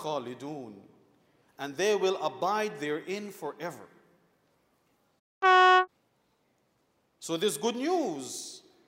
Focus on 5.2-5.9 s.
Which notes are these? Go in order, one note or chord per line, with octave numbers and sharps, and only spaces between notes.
F#4